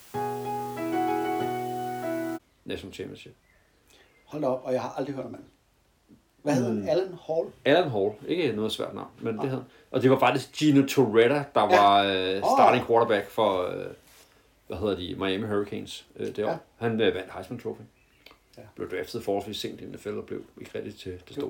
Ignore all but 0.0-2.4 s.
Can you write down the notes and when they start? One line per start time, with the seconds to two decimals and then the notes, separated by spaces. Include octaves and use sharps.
0.14 B2 G#4 G#5
0.45 G#4 G#5
0.76 E4 E5
0.92 F#4 F#5
1.08 G#4 G#5
1.24 F#4 F#5
1.40 B2 F#4 F#5
2.02 E4 E5